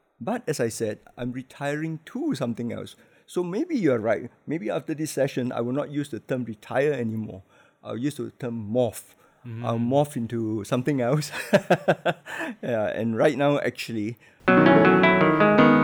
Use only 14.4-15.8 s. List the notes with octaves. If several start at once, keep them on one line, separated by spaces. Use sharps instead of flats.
B2 F#3
D#3
E3 C#4
A3
F#3
E4
D#3
G#3
D#3 B3